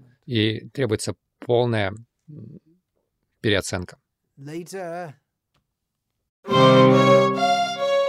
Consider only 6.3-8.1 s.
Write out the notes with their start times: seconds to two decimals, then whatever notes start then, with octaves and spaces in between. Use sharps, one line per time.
6.50 C3 D#3 G3 C5
6.93 C#5
7.36 F5
7.78 C#5